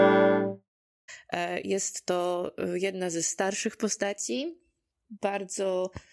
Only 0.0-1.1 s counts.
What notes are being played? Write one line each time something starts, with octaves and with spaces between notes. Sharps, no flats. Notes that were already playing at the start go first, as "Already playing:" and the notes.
Already playing: A2 G3 D4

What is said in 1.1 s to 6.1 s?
E, jest to e, jedna ze starszych postaci, bardzo